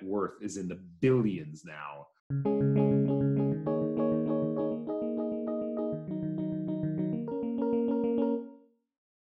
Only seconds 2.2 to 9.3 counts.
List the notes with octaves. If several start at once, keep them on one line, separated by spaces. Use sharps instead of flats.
C#3
G#3 C#4 G#4
C#3
G#3 C#4 G#4
C#3
G#3 C#4 G#4
C#3
G#3 C#4 G#4
D#3
A#3 D#4 G#4 C#5
D#3
A#3 D#4 G#4 C#5
D#3
A#3 D#4 G#4 C#5
D#3
A#3 D#4 G#4 C#5
A#3
D#4 G#4 D#5
A#3
D#4 G#4 D#5
A#3
D#4 G#4 D#5
A#3
D#4 G#4 D#5
D#3
F#3 D#4
D#3
F#3 D#4
D#3
F#3 D#4
D#3
F#3 D#4
A#3
C#4 A#4
A#3
C#4 A#4
A#3
C#4 A#4
A#3
C#4 A#4